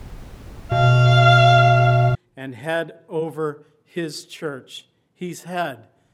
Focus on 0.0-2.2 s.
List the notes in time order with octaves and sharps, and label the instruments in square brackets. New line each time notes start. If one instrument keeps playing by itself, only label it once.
[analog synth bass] B2 [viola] F5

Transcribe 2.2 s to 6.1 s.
and head over his church. He's head